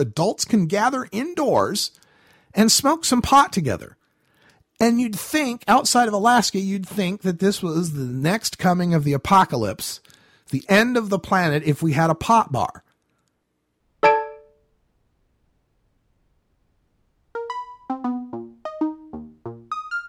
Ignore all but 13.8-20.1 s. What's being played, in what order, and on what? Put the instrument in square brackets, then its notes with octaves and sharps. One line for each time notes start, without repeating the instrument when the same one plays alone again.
[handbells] A4 D5 A5 G#6 D7
[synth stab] A#4
B5
C4
B3
A#2
D#5
D#4
D#2
A#2
D#6
F6